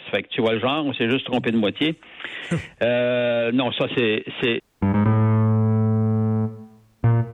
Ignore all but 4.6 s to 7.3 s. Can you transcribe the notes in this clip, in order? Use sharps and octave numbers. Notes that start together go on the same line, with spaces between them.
G2
G#2
A2
A#2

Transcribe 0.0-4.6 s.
Fait que tu vois le genre, on s'est juste trompé de moitié. euh, non, ça, c'est